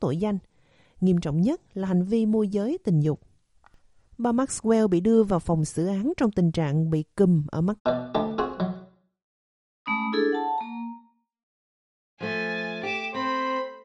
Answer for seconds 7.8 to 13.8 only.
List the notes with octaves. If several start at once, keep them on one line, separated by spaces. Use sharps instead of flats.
B2 D5
D2 G4
C4 F#4 G#4
F#3
G#3 A3 C#4 B5 D#6
D4 E4 G#4 A4
F#5 A5
A#3 A#5
F3 A3 G#5 A6
G4 D6 E7
C4 C5 B5